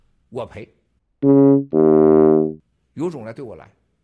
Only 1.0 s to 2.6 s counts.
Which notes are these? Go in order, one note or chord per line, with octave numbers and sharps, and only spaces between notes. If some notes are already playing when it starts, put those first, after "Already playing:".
C#3
D#2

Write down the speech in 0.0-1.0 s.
我赔，